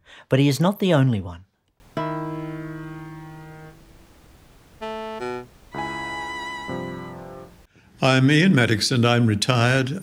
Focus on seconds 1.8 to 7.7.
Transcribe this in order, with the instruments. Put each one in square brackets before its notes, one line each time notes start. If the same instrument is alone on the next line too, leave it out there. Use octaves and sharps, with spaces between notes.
[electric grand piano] D#3 [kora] E4
[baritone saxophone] A3
B2
[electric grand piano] C#2 E4 G#5 [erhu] B5
[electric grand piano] G2 C3 F3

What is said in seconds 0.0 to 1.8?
but he is not the only one.